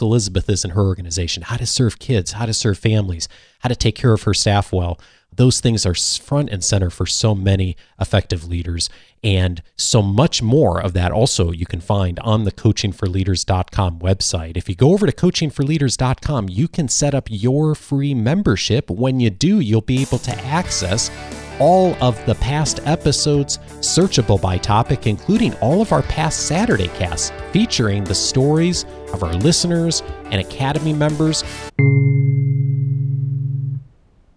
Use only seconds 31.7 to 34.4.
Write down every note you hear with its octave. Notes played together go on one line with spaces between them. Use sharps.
A#2 C#3 C7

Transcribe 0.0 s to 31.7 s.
Elizabeth is in her organization how to serve kids, how to serve families, how to take care of her staff well those things are front and center for so many effective leaders. And so much more of that also you can find on the coachingforleaders.com website. If you go over to coachingforleaders.com, you can set up your free membership. When you do, you'll be able to access all of the past episodes searchable by topic, including all of our past Saturday casts featuring the stories of our listeners and Academy members